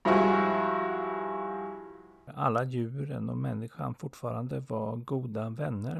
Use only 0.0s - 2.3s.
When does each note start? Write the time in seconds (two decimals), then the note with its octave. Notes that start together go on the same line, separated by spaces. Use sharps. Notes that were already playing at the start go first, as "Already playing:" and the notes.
0.05 G2 F3 G#3 E4 F#4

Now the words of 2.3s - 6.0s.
alla djuren och människan fortfarande var goda vänner